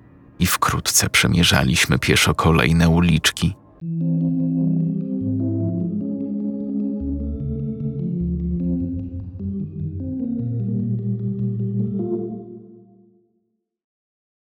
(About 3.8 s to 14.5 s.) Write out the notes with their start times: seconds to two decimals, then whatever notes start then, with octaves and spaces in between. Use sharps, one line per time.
3.81 E3
4.01 C4
4.21 C4
4.40 E3
4.61 G3
4.80 G3
5.01 C4
5.21 G#2
5.40 E4
5.60 F3
5.80 G#3
6.01 C#4
6.21 G#3
6.40 C#4
6.60 G#3
6.80 C#4
7.00 D2
7.20 A3
7.40 C#3
7.60 A3
7.80 C#3
7.99 F3
8.20 D2
8.40 F3
8.60 C4
8.80 F#2
8.99 F#2
9.20 F#2
9.40 G3
9.60 D#3
9.80 F#2
10.00 C4
10.20 A#3
10.39 A#2
10.60 G3
10.80 A#2
10.99 G3
11.19 G3
11.39 A#2
11.60 G3
11.79 A3
11.99 F4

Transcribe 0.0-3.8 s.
i wkrótce przemierzaliśmy pieszo kolejne uliczki,